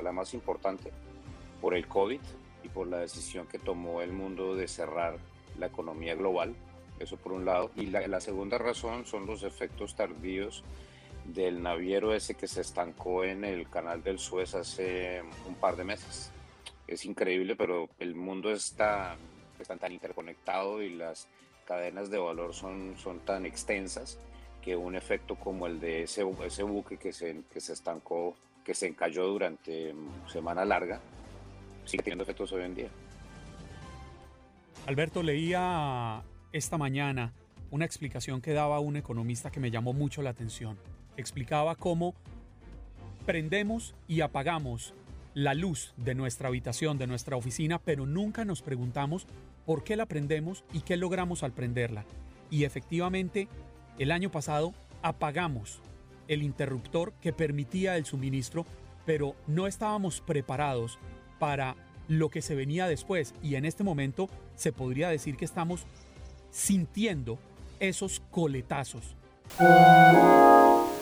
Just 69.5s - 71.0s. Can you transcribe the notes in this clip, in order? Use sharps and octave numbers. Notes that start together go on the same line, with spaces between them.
E3 F3 F#5
A#3 C#4 D#4 F4 G#4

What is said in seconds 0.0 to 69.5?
La más importante, por el COVID y por la decisión que tomó el mundo de cerrar la economía global, eso por un lado. Y la, la segunda razón son los efectos tardíos del naviero ese que se estancó en el canal del Suez hace un par de meses es increíble, pero el mundo está, está tan interconectado y las cadenas de valor son, son tan extensas que un efecto como el de ese, ese buque que se, que se estancó, que se encalló durante semana larga, sigue teniendo efectos hoy en día. Alberto, leía esta mañana una explicación que daba un economista que me llamó mucho la atención. Explicaba cómo prendemos y apagamos la luz de nuestra habitación, de nuestra oficina, pero nunca nos preguntamos por qué la prendemos y qué logramos al prenderla. Y efectivamente, el año pasado apagamos el interruptor que permitía el suministro, pero no estábamos preparados para lo que se venía después. Y en este momento se podría decir que estamos sintiendo esos coletazos.